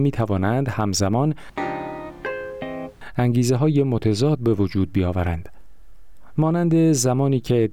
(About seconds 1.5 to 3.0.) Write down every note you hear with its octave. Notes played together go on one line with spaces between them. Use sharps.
C#2 F3 D4 D#4 G4
G#4 C5 G6
E3 C4 D#5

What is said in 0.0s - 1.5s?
می توانند همزمان